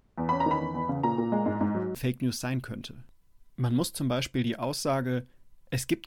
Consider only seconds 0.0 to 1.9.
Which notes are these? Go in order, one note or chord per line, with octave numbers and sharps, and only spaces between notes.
E2
C#4 B5
A#5
D#3 B5
E2
E2
C#3
A#2 A#5
A#2
G#3
G#2
G#2
F#3